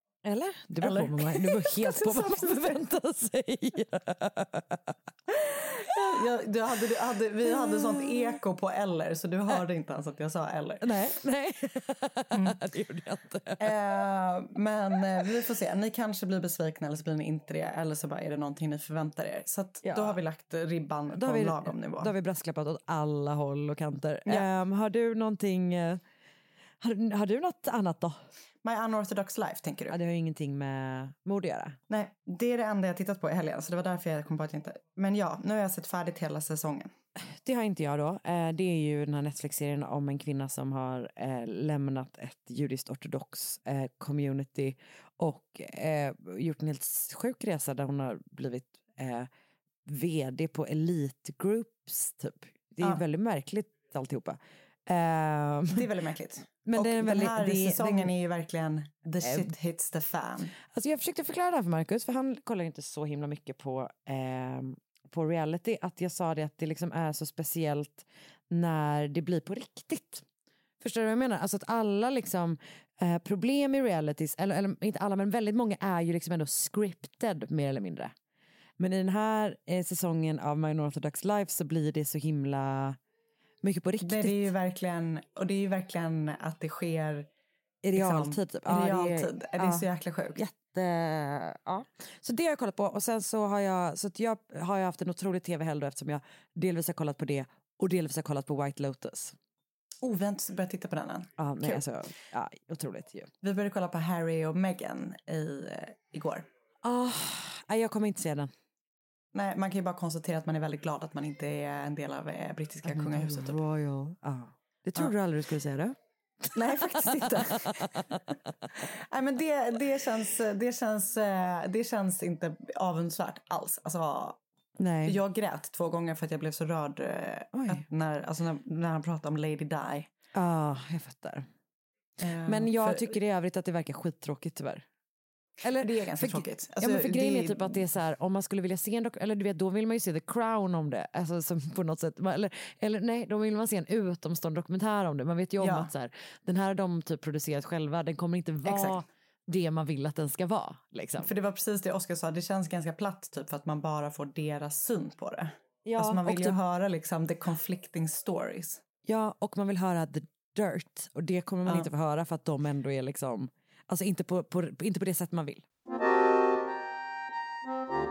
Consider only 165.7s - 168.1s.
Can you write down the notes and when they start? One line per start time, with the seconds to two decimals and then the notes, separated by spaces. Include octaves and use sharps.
165.88 A#3 C4 F4
166.00 C4 F#4 G4 A#4 D#5 A5
166.66 G5 A#5
167.31 A#5
167.65 C4
167.90 D2 D3 F4 G4 A#5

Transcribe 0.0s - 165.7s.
Eller? Det beror Eller? på vad man, det beror helt på vad man förväntar sig. Jag, du hade, du hade, vi hade sånt eko på eller så du hörde inte ens att jag sa eller. nej, nej. Mm. det gjorde jag inte. Eh, men eh, vi får se. Ni kanske blir besvikna eller så blir ni inte det. Eller så bara är det någonting ni förväntar er. Så att Ja. då har vi lagt ribban Då på en vi, lagom nivå. då har vi brasklappat åt alla håll och kanter. Ja. Ehm, har du någonting, eh, har, har du något annat då? My unorthodox life tänker du? Ja, det har ju ingenting med mord att göra. Nej, det är det enda jag tittat på i helgen. Så det var därför jag kom på att jag inte... Men ja, nu har jag sett färdigt hela säsongen. Det har inte jag då. Eh, det är ju den här Netflix-serien om en kvinna som har eh, lämnat ett judiskt ortodox eh, community och gjort en helt sjuk resa där hon har blivit vd på Elite Groups typ. Det är Ja. väldigt märkligt alltihopa. Eh, Det är väldigt märkligt. Men och det är en väldigt- den här det säsongen det- är ju verkligen the shit hits the fan. Alltså jag försökte förklara det här för Marcus, för han kollar inte så himla mycket på, eh, på reality, att jag sa det att det liksom är så speciellt när det blir på riktigt. Förstår du vad jag menar? Alltså att alla liksom, eh, problem i realities, eller, eller inte alla men väldigt många är ju liksom ändå scripted mer eller mindre. Men i den här eh, säsongen av My Orthodox Life så blir det så himla mycket på riktigt. Det, det är ju verkligen, och det är ju verkligen att det sker I realtid typ. i realtid. det, är ja. så jäkla sjukt. Jätte, ja. Så det har jag kollat på och sen så har jag, så jag har jag haft en otrolig tv-helg då eftersom jag delvis har kollat på det och delvis har kollat på White Lotus. Oh, vi har inte börjat titta på den än. Ja, nej, alltså, ja, otroligt ju. Vi började kolla på Harry och Meghan i, eh, igår. Nej, jag kommer inte se den. Nej, man kan ju bara konstatera att man är väldigt glad att man inte är en del av eh, brittiska kungahuset. Typ. Royal. Ja. Det trodde du aldrig du skulle säga det. Nej, faktiskt inte. Nej, men det, det, känns, det, känns, eh, det känns inte avundsvärt alls. Alltså, Nej. jag grät två gånger för att jag blev så rörd eh, när, alltså när, när han pratade om Lady Di. Ja, jag fattar. Eh, Men jag för- tycker i övrigt att det verkar skittråkigt tyvär. Eller, Det är ganska för- tråkigt. ja, Alltså, men för grejen det- är typ att det är så här, om man skulle vilja se en eller du vet, då vill man ju se The Crown om det. Alltså som på något sätt, eller, eller nej, då vill man se en utomstående dokumentär om det. Man vet ju om Ja. att så här, den här har de typ producerat själva, den kommer inte vara Exakt. det man vill att den ska vara. Liksom. För det var precis det Oskar sa, det känns ganska platt typ för att man bara får deras syn på det. Ja, alltså man vill ju typ- höra liksom the conflicting stories. Ja, och man vill höra the dirt och det kommer man Ja. inte få höra för att de ändå är liksom Alltså inte på, på, inte på det sätt man vill.